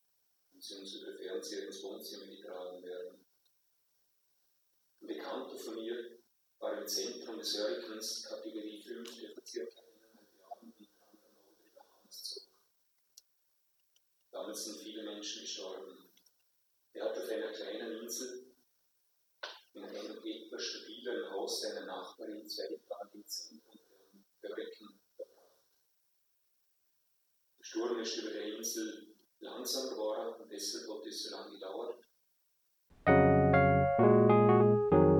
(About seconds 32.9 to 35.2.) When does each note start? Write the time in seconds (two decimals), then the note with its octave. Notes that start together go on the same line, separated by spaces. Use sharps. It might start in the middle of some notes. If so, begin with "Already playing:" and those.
33.07 F2 C#3 F#3 D#5 F#5
33.53 C#5 F5
33.99 A#2 G#3 F#4
34.29 G#4
34.49 F#4
34.60 G#4
34.91 F2 D#3 F#3 G#4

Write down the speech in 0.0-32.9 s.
die sie uns über Fernseher ins Wohnzimmer getragen werden. Ein Bekannter von mir war im Zentrum des Hurrikans Kategorie 5, der vor circa eineinhalb Jahren in Krankenhaus über Bahamas zog. Damals sind viele Menschen gestorben. Er hat auf einer kleinen Insel in einem etwas stabileren Haus seiner Nachbarin zwei Tage im Zentrum der Hurrikan Sturm ist über der Insel langsam geworden und deshalb hat es so lange gedauert.